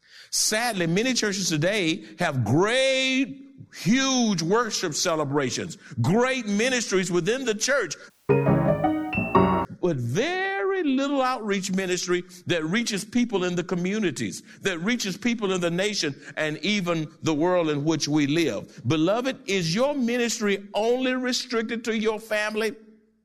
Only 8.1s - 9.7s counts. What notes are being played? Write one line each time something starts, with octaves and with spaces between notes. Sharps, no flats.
C#3 A#4 D#7
C#2 E3 C#5 D#5
G#1 D5
D#4 F#5
A#1 E7
C2 F#2 F#3 F#4 A#5 C#6